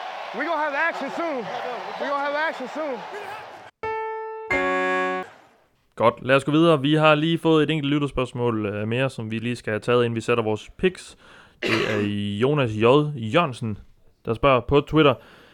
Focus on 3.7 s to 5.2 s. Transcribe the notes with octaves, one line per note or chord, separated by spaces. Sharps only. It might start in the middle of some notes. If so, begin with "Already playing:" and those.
A4
F#3 C#4 C7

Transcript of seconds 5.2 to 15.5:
godt. Lad os gå videre. Vi har lige fået et enkelt lytterspørgsmål øh, mere, som vi lige skal have taget, inden vi sætter vores picks. Det er Jonas J. Jørgensen, der spørger på Twitter.